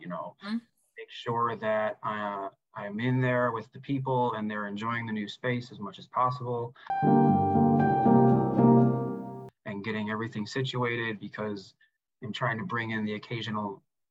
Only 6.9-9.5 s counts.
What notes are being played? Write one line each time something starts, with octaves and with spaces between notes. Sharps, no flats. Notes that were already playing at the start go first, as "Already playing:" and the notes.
Already playing: G5
D3 G3 A#3
G2
D3 G3 A#3
C2 G5
C3 G3 A#3
C2
C3 G3 A#3